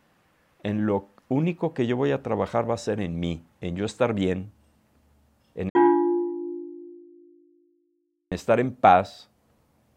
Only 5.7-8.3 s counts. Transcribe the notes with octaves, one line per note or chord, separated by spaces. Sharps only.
D4 F4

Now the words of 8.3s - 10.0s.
estar en paz,